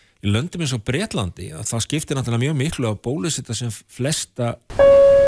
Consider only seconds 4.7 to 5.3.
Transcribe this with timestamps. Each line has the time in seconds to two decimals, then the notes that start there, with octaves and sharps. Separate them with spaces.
4.79 C#5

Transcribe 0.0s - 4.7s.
Í löndum eins og Bretlandi, að það skiptir náttúrulega mjög miklu að bólusetta sem flesta